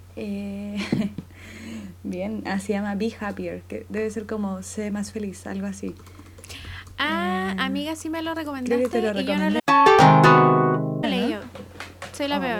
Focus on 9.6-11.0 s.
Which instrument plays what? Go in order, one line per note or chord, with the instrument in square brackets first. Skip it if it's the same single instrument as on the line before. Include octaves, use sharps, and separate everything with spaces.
[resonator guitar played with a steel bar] C#4 A5
G4 A4
[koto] C3 D#3 G#3 [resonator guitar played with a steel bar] G5
[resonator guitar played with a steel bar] B3 F#4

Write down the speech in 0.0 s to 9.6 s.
eh, bien, ah, se llama Be Happier, que debe ser como sé más feliz, algo así. Ah, Eh, amiga, sí me lo recomendaste creo que te lo y yo no lo